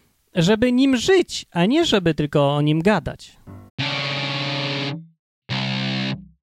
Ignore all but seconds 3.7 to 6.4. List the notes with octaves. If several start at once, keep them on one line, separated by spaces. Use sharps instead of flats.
C#3 D4
C2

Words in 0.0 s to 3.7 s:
żeby nim żyć, a nie żeby tylko o nim gadać.